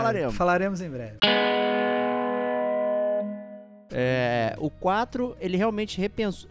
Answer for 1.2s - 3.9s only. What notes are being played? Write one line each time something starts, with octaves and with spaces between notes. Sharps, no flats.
G#3 B3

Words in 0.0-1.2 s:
falaremos. Falaremos em breve.